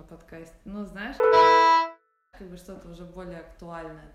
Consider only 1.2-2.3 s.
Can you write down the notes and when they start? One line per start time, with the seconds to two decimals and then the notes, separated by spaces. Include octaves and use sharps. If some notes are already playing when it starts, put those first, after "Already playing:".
Already playing: A4 B4
1.32 E4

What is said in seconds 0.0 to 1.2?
подкасте. Ну, знаешь,